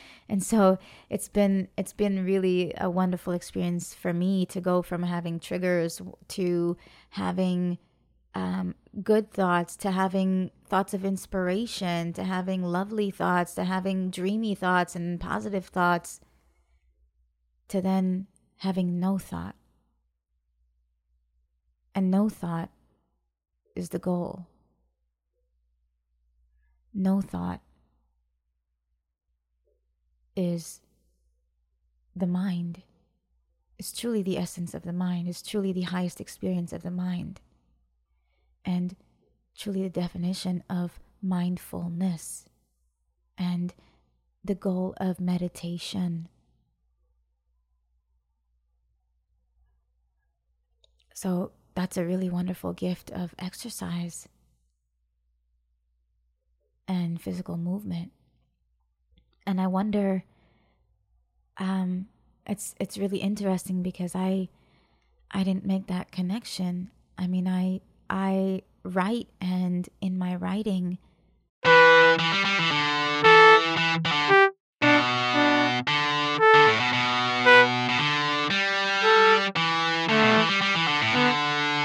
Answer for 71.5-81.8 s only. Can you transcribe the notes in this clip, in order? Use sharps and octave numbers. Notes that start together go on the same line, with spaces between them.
E3 B4
E3
G3
G3
E3
D3
E3 A4
E3
E3
D3
G4
B2 D4
D4
D3
A4
D3
A2
B2
B2
B4
B2
D3
G3
A4
E3
D3 A3
B2
G3
E3
G3
G3
E3
D3
A2
D3 B3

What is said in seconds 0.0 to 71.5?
And so it's been it's been really a wonderful experience for me to go from having triggers to having um, good thoughts to having thoughts of inspiration to having lovely thoughts to having dreamy thoughts and positive thoughts to then having no thought. And no thought is the goal. No thought is the mind. It's truly the essence of the mind, it's truly the highest experience of the mind, and truly the definition of mindfulness and the goal of meditation. So, that's a really wonderful gift of exercise and physical movement. And I wonder um it's it's really interesting because I I didn't make that connection. I mean, I I write and in my writing